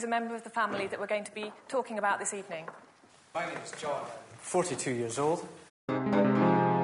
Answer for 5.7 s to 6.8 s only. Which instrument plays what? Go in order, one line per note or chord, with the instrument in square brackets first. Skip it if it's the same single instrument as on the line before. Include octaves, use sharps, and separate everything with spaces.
[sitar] G#2 [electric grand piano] C3
[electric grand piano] G#3
[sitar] G2
[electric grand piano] C3
[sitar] G#2
[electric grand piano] F3
C3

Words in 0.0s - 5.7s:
a member of the family that we're going to be talking about this evening. My name is John. 42 years old.